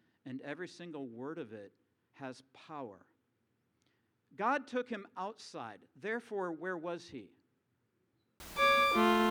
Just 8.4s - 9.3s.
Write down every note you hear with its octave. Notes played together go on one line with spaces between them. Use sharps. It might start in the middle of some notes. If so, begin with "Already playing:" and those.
C#5 D6
A3 F4